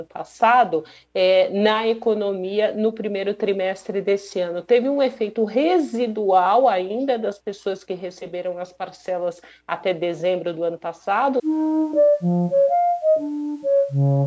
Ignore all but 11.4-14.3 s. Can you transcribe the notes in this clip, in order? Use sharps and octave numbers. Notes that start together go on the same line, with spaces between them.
D#4
D5
F3
C#5
F5
D#5
D4
C#5
C#3